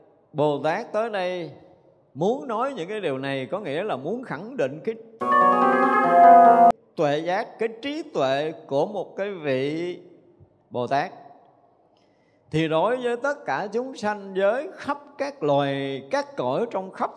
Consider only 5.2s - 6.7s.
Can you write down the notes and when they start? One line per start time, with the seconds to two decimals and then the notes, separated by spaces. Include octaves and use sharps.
5.21 B2 C#5
5.32 D5
5.41 F#3 C#5
5.52 G#4
5.61 C4 G4
5.72 G#4
5.82 C4
5.93 G#4
6.03 F3
6.23 B3
6.45 A#3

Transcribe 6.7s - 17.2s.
tuệ giác, cái trí tuệ của một cái vị bồ tát. Thì đối với tất cả chúng sanh giới khắp các loài, các cõi trong khắp